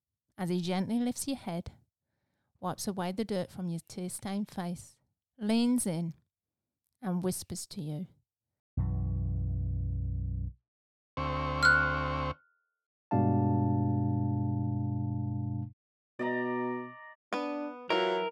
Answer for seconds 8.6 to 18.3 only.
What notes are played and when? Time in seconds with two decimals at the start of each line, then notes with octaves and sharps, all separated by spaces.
8.77 B1 F#2 E3
11.17 D2 C4 C#6
11.63 F6 F#6
13.11 G2 B2 G#3 D4 F5 A5
16.19 B2 D5 D#5 A#5
17.33 B3 D4 B4
17.90 E3 F#3 E4 F4 A#4